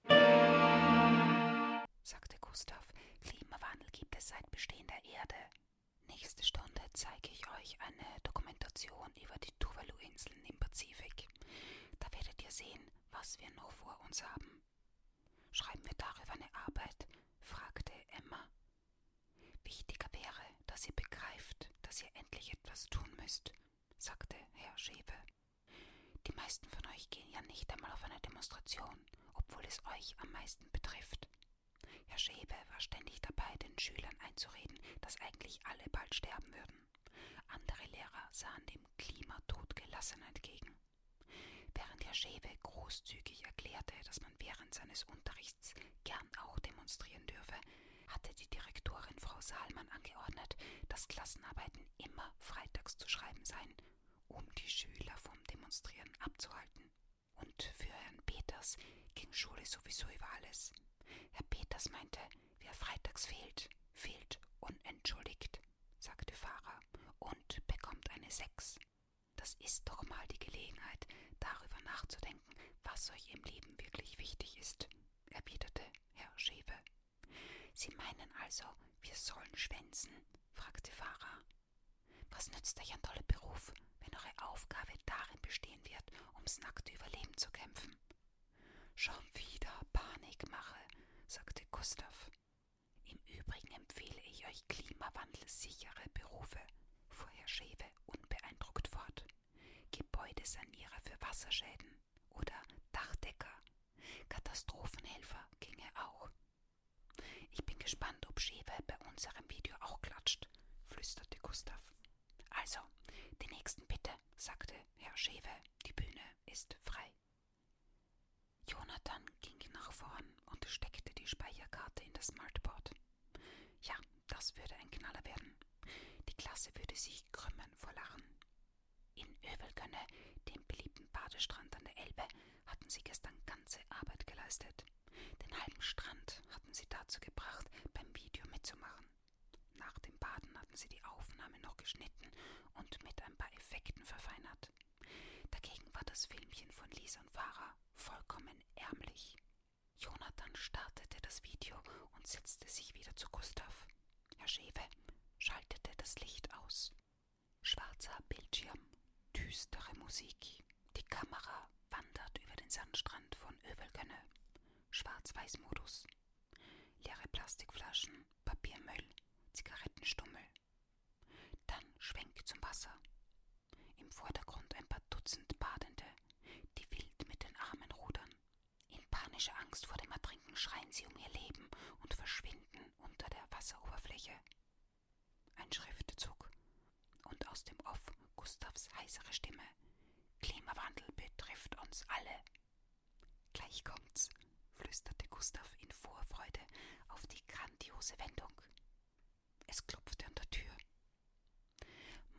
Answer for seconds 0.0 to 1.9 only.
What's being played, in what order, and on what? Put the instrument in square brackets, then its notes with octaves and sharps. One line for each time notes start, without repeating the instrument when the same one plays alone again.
[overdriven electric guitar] E3 B3 [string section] A#3 D4 [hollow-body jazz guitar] D5